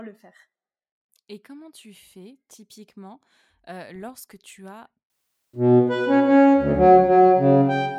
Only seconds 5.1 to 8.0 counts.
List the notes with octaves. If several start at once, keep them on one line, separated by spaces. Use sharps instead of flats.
B2
B4
C#4
C#4
D2
F#3
F#3
C#3
G5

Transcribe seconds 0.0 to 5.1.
le faire. Et comment tu fais typiquement lorsque tu as